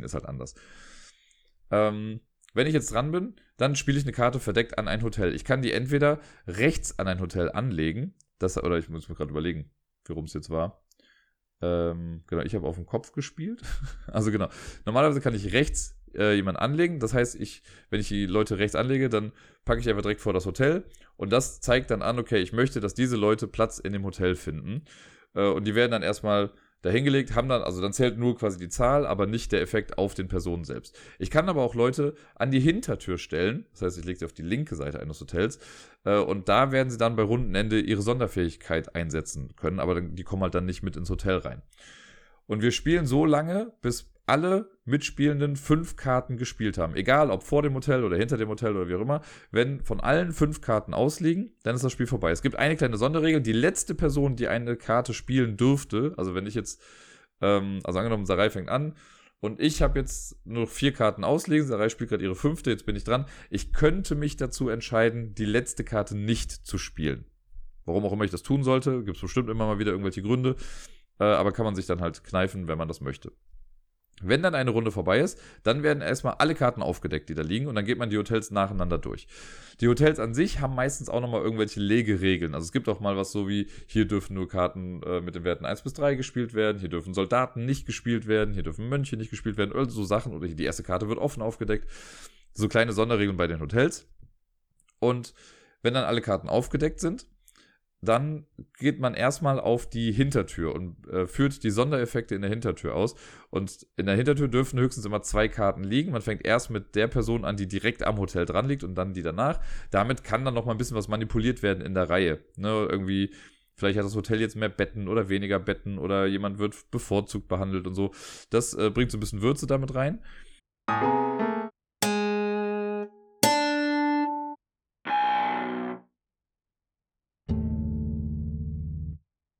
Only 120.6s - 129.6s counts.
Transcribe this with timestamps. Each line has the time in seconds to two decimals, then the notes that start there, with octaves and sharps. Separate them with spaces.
120.88 A2 G#5 D#6
121.01 C3 B3 G#4 G#5 A#5
121.39 A3 A#3
122.02 G#3
123.43 D4
125.06 B1 G#5
127.48 F#1 D#2 A2 A3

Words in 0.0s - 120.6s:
ist halt anders. Ähm, wenn ich jetzt dran bin, dann spiele ich eine Karte verdeckt an ein Hotel. Ich kann die entweder rechts an ein Hotel anlegen, das, oder ich muss mir gerade überlegen, warum es jetzt war. Ähm, genau, ich habe auf dem Kopf gespielt. also genau. Normalerweise kann ich rechts äh, jemanden anlegen. Das heißt, ich, wenn ich die Leute rechts anlege, dann packe ich einfach direkt vor das Hotel. Und das zeigt dann an, okay, ich möchte, dass diese Leute Platz in dem Hotel finden. Äh, und die werden dann erstmal dahingelegt, haben dann, also dann zählt nur quasi die Zahl, aber nicht der Effekt auf den Personen selbst. Ich kann aber auch Leute an die Hintertür stellen, das heißt, ich lege sie auf die linke Seite eines Hotels äh, und da werden sie dann bei Rundenende ihre Sonderfähigkeit einsetzen können, aber die kommen halt dann nicht mit ins Hotel rein. Und wir spielen so lange, bis alle Mitspielenden fünf Karten gespielt haben. Egal, ob vor dem Hotel oder hinter dem Hotel oder wie auch immer. Wenn von allen fünf Karten ausliegen, dann ist das Spiel vorbei. Es gibt eine kleine Sonderregel. Die letzte Person, die eine Karte spielen dürfte, also wenn ich jetzt, ähm, also angenommen, Sarai fängt an und ich habe jetzt nur vier Karten auslegen. Sarai spielt gerade ihre fünfte, jetzt bin ich dran. Ich könnte mich dazu entscheiden, die letzte Karte nicht zu spielen. Warum auch immer ich das tun sollte, gibt es bestimmt immer mal wieder irgendwelche Gründe. Äh, aber kann man sich dann halt kneifen, wenn man das möchte. Wenn dann eine Runde vorbei ist, dann werden erstmal alle Karten aufgedeckt, die da liegen, und dann geht man die Hotels nacheinander durch. Die Hotels an sich haben meistens auch nochmal irgendwelche Legeregeln. Also es gibt auch mal was so wie, hier dürfen nur Karten äh, mit den Werten 1 bis 3 gespielt werden, hier dürfen Soldaten nicht gespielt werden, hier dürfen Mönche nicht gespielt werden, oder so Sachen, oder die erste Karte wird offen aufgedeckt. So kleine Sonderregeln bei den Hotels. Und wenn dann alle Karten aufgedeckt sind, dann geht man erstmal auf die Hintertür und äh, führt die Sondereffekte in der Hintertür aus. Und in der Hintertür dürfen höchstens immer zwei Karten liegen. Man fängt erst mit der Person an, die direkt am Hotel dran liegt und dann die danach. Damit kann dann noch mal ein bisschen was manipuliert werden in der Reihe. Ne, irgendwie, vielleicht hat das Hotel jetzt mehr Betten oder weniger Betten oder jemand wird bevorzugt behandelt und so. Das äh, bringt so ein bisschen Würze damit rein.